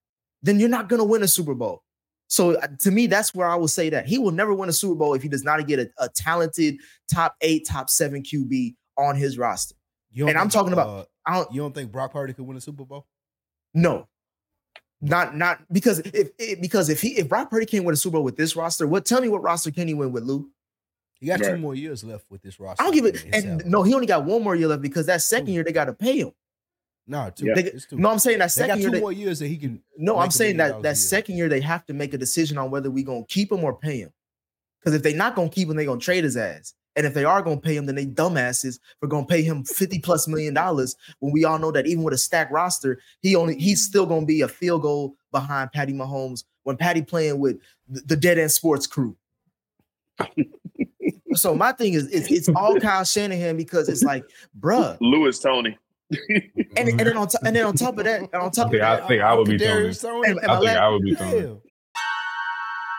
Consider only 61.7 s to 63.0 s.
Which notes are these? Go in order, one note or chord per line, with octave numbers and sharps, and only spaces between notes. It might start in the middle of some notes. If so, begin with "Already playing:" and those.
A5 A#5 C#6 E6 F#6 G6